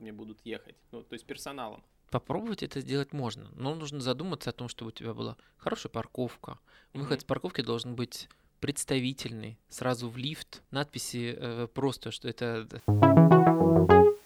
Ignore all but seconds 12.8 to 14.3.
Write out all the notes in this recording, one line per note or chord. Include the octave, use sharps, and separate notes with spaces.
G#2
C#3 E4
E3
E3 F#4
E3
F#2
F#2
F#2 G#4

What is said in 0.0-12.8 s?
мне будут ехать, ну, то есть персоналом. Попробовать это сделать можно, но нужно задуматься о том, чтобы у тебя была хорошая парковка. Выход mm-hmm. с парковки должен быть представительный, сразу в лифт, надписи э, просто, что это